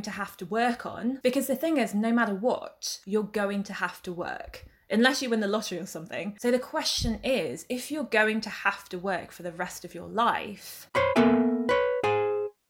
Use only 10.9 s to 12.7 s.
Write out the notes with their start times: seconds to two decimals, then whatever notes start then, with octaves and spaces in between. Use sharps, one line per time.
10.95 C5 C#5 B5
11.16 A#3 B3 A4 A#4 E5 G#5
11.69 B4 C#5
12.04 G#4 C5 G#5